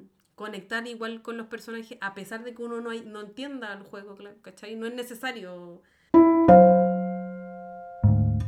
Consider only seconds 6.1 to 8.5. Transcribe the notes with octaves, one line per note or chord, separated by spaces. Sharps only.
E4
F#3 C5 F5
D2 G#2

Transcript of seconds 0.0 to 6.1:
conectar igual con los personajes a pesar de que uno no, hay- no entienda el juego, ¿cachai? No es necesario